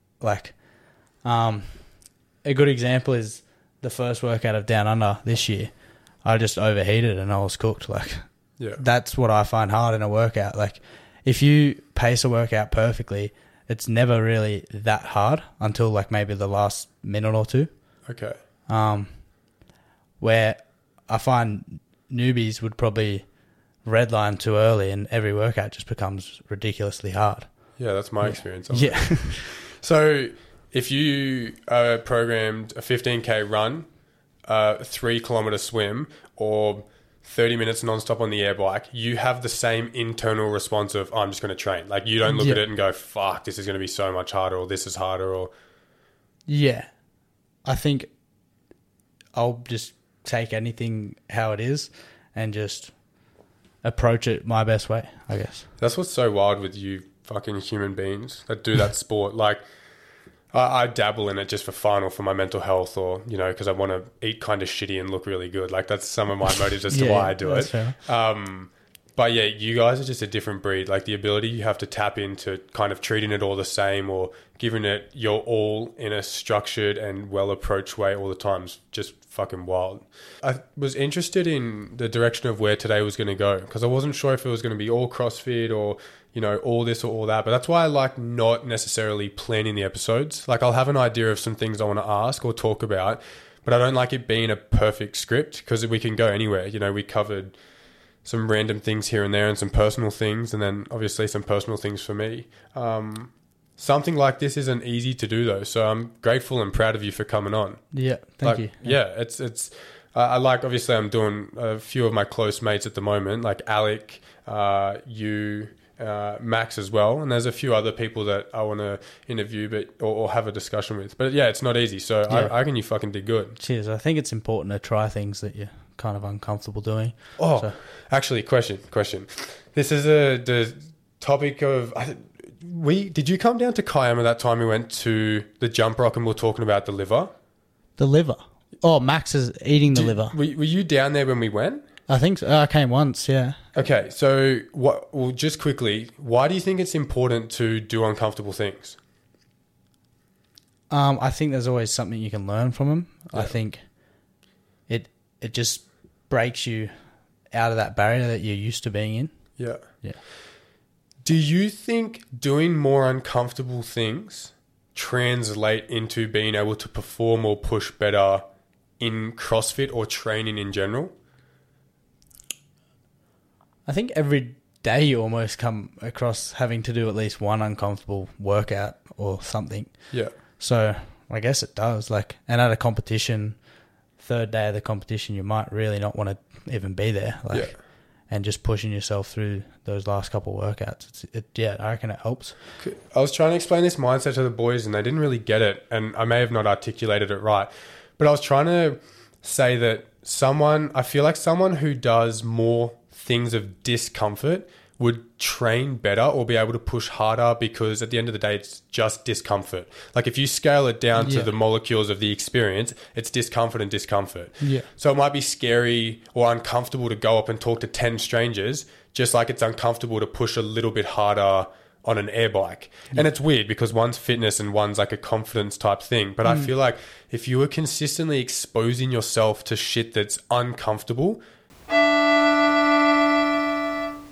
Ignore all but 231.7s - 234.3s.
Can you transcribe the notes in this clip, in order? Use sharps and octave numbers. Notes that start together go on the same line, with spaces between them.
D4 E5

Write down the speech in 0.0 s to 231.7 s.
Like, um, a good example is the first workout of Down Under this year. I just overheated and I was cooked. Like, Yeah. that's what I find hard in a workout. Like, if you pace a workout perfectly, it's never really that hard until like maybe the last minute or two Okay. um, where I find newbies would probably redline too early, and every workout just becomes ridiculously hard. Yeah, that's my experience. Yeah, So if you uh, programmed a 15k run, a three kilometer swim, or 30 minutes nonstop on the air bike, you have the same internal response of I'm just going to train. Like you don't look at it and go, "Fuck, this is going to be so much harder," or "This is harder," or yeah. I think I'll just take anything how it is and just approach it my best way. I guess. That's what's so wild with you fucking human beings that do that sport. Like, I, I dabble in it just for fun or for my mental health or, you know, because I want to eat kind of shitty and look really good. Like, that's some of my motives as to Yeah, why I do it. Um, but yeah, you guys are just a different breed. Like, the ability you have to tap into kind of treating it all the same or giving it your all in a structured and well approached way all the time is just fucking wild. I was interested in the direction of where today was going to go because I wasn't sure if it was going to be all CrossFit or you know all this or all that. But that's why I like not necessarily planning the episodes. Like I'll have an idea of some things I want to ask or talk about, but I don't like it being a perfect script because we can go anywhere. You know, we covered some random things here and there and some personal things, and then obviously some personal things for me. Um, something like this isn't easy to do though, so I'm grateful and proud of you for coming on. Yeah, thank Like, you. Yeah, it's it's. I I like obviously I'm doing a few of my close mates at the moment, like Alec, uh, you, uh, Max as well, and there's a few other people that I want to interview, but or, or have a discussion with. But yeah, it's not easy. So Yeah. I, I reckon you fucking did good. Cheers. I think it's important to try things that you're kind of uncomfortable doing. Oh, So- actually, question, question. This is a the topic of. I, we did you come down to Kiama that time we went to the jump rock and we are talking about the liver? The liver. Oh, Max is eating the liver. Were, were you down there when we went? I think so. I came once. Yeah. Okay, so what? Well, just quickly, why do you think it's important to do uncomfortable things? Um, I think there's always something you can learn from them. I think it it just breaks you out of that barrier that you're used to being in. Yeah. Yeah. Do you think doing more uncomfortable things translate into being able to perform or push better in CrossFit or training in general? I think every day you almost come across having to do at least one uncomfortable workout or something. Yeah. So I guess it does. Like, and at a competition, third day of the competition, you might really not want to even be there. Like, Yeah. and just pushing yourself through those last couple of workouts. It's, it, yeah, I reckon it helps. I was trying to explain this mindset to the boys and they didn't really get it. And I may have not articulated it right. But I was trying to say that someone, I feel like someone who does more things of discomfort would train better or be able to push harder because at the end of the day, it's just discomfort. Like if you scale it down to the molecules of the experience, it's discomfort and discomfort. Yeah. So it might be scary or uncomfortable to go up and talk to 10 strangers, just like it's uncomfortable to push a little bit harder on an air bike. And it's weird because one's fitness and one's like a confidence type thing. But I mm. feel like if you were consistently exposing yourself to shit that's uncomfortable,